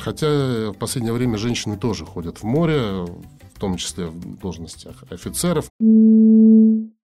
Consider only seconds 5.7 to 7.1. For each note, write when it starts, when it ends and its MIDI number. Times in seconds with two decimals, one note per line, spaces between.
5.82 6.82 57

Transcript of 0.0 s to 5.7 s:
Хотя в последнее время женщины тоже ходят в море, в том числе в должностях офицеров.